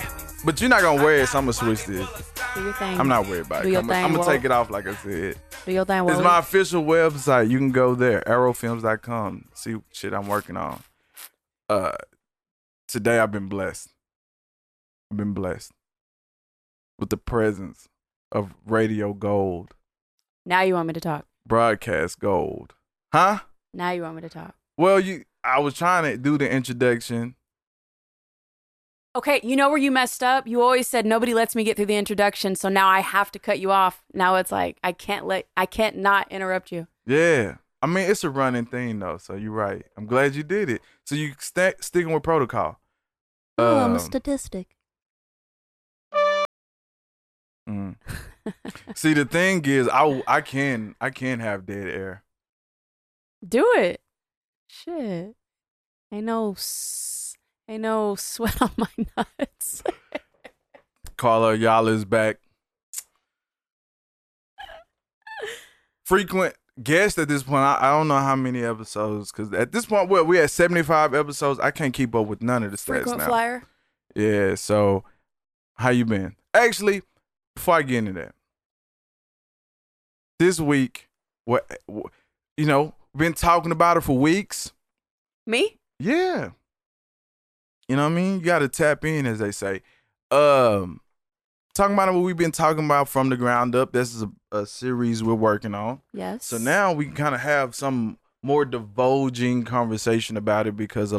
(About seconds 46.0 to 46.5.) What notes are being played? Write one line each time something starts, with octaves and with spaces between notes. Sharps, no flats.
G3 D5